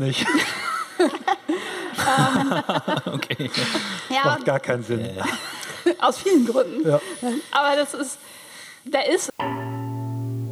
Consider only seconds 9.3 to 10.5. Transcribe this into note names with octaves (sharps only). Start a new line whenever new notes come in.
A#2 C#4 G4 C#5 E5 A5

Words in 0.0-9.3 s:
nicht. okay. Ja, macht gar keinen Sinn. Aus vielen Gründen. Ja. Aber das ist, da ist